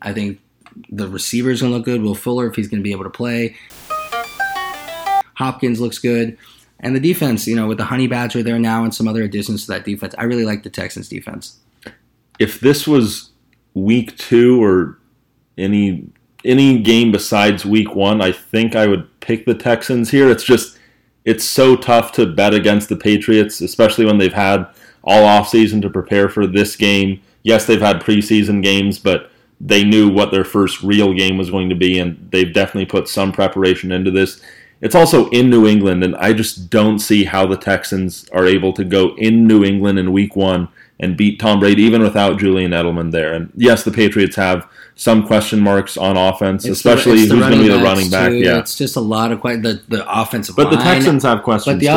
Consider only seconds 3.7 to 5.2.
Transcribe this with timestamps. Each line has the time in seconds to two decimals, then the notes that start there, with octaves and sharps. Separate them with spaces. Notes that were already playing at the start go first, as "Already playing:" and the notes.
3.90 D#5
4.12 A#3
4.24 D6
4.40 G5
4.55 F#4
4.74 D4
4.88 E4
5.06 G4